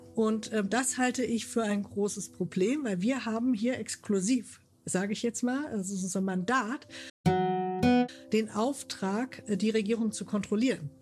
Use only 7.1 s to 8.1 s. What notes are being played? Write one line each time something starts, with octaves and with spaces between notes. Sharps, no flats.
F#3
B3